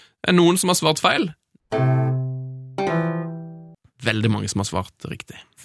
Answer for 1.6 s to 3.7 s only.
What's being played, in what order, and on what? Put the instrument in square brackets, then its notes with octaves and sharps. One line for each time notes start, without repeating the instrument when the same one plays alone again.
[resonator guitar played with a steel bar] A2 A3 [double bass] C3
[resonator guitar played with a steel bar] G3
[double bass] E3 [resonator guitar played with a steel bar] F3